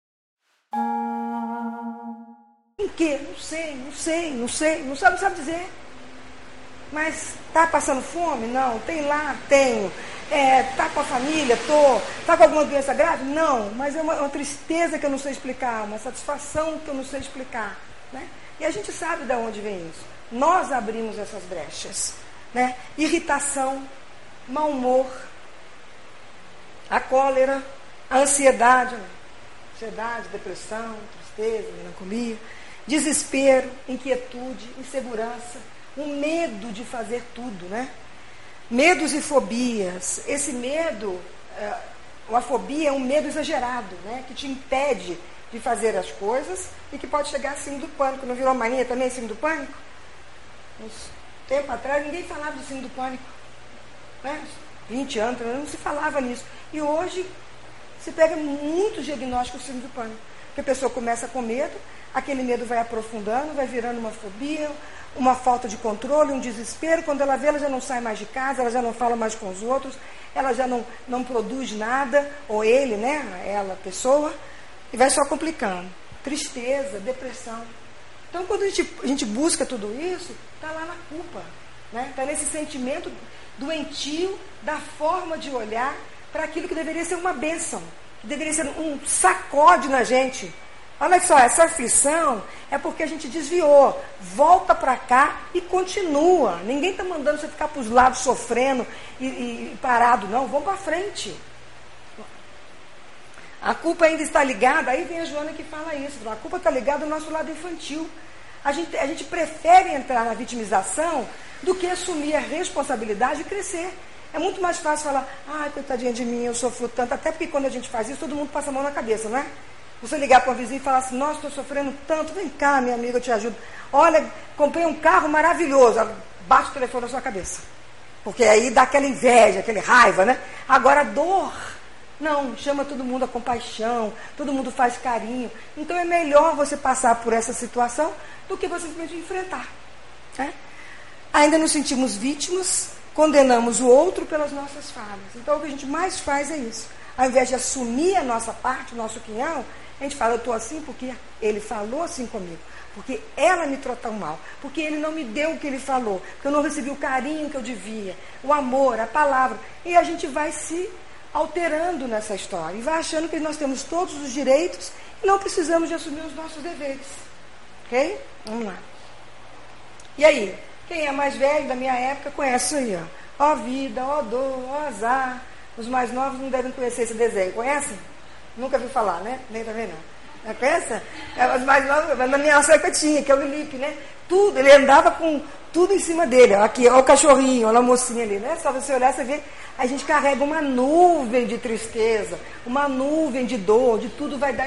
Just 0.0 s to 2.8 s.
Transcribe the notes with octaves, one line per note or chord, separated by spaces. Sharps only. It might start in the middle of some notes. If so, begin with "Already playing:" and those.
A#3 G#5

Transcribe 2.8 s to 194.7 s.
Em quê? Não sei, não sei, não sei, não sabe, não sabe dizer. Mas está passando fome? Não. Tem lá? Tenho. É, tá com a família? Tô. Tá com alguma doença grave? Não. Mas é uma, uma, tristeza que eu não sei explicar, uma satisfação que eu não sei explicar. Né? E a gente sabe de onde vem isso. Nós abrimos essas brechas. Né? Irritação, mau humor, a cólera, a ansiedade. ansiedade, depressão, tristeza, melancolia, desespero, inquietude, insegurança, o medo de fazer tudo, né? Medos e fobias. Esse medo, é, uma fobia é um medo exagerado, né? Que te impede de fazer as coisas e que pode chegar acima do pânico. Não virou mania também acima do pânico? Uns tempo atrás ninguém falava de síndrome do pânico. Né? 20 anos, não se falava nisso. E hoje se pega muito diagnóstico de síndrome do pânico. Porque a pessoa começa com medo, aquele medo vai aprofundando, vai virando uma fobia, uma falta de controle, um desespero. Quando ela vê, ela já não sai mais de casa, ela já não fala mais com os outros, ela já não, não produz nada, ou ele, né? Ela, pessoa, e vai só complicando. Tristeza, depressão. Então, quando a gente, a gente busca tudo isso, está lá na culpa. Está né? Tá nesse sentimento doentio da forma de olhar para aquilo que deveria ser uma bênção, que deveria ser um sacode na gente. Olha só, essa aflição é porque a gente desviou. Volta para cá e continua. Ninguém está mandando você ficar para os lados sofrendo e, e, e parado, não. Vamos para frente. A culpa ainda está ligada, aí vem a Joana que fala isso, a culpa está ligada ao nosso lado infantil. A gente, a gente prefere entrar na vitimização do que assumir a responsabilidade e crescer. É muito mais fácil falar, ai, coitadinha de mim, eu sofro tanto, até porque quando a gente faz isso, todo mundo passa a mão na cabeça, não é? Você ligar para o vizinho e falar assim, nossa, estou sofrendo tanto, vem cá, minha amiga, eu te ajudo. Olha, comprei um carro maravilhoso, bate o telefone na sua cabeça. Porque aí dá aquela inveja, aquela raiva, né? Agora, dor não, chama todo mundo a compaixão, todo mundo faz carinho. Então é melhor você passar por essa situação do que você simplesmente enfrentar. Né? Ainda nos sentimos vítimas, condenamos o outro pelas nossas falhas. Então o que a gente mais faz é isso. Ao invés de assumir a nossa parte, o nosso quinhão, a gente fala, eu estou assim porque ele falou assim comigo. Porque ela me tratou mal. Porque ele não me deu o que ele falou. Porque eu não recebi o carinho que eu devia. O amor, a palavra. E a gente vai se alterando nessa história e vai achando que nós temos todos os direitos e não precisamos de assumir os nossos deveres. Ok? Vamos lá. E aí? Quem é mais velho da minha época conhece isso aí, ó. Ó vida, ó dor, ó azar. Os mais novos não devem conhecer esse desenho. Conhecem? Nunca vi falar, né? Nem também não. Não conhece? É, os mais novos, na minha época tinha, que é o Felipe, né? Tudo, ele andava com tudo em cima dele. Aqui, ó o cachorrinho, olha a mocinha ali, né? Só você olhar, você vê a gente carrega uma nuvem de tristeza, uma nuvem de dor, de tudo vai dar